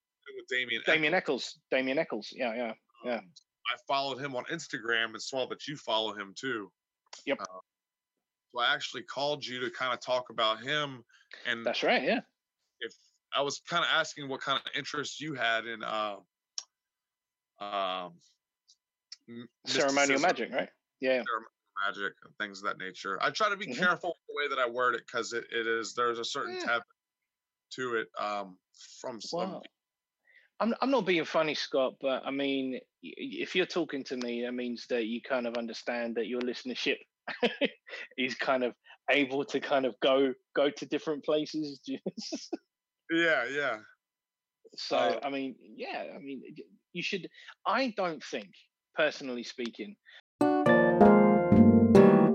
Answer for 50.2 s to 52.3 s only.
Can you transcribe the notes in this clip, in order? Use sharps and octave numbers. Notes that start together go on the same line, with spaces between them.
D4 F#4
D#2 F3 D5 A6
G#3 A#3 C5 F5
G2 A3 A#3
D#3 E3 F#3 G3 G4